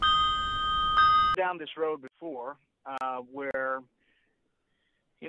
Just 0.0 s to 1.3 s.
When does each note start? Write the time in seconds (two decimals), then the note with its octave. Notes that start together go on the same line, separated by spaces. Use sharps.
0.02 D#6 G6 G7
0.97 D#6 G6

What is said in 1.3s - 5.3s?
down this road before uh, where, you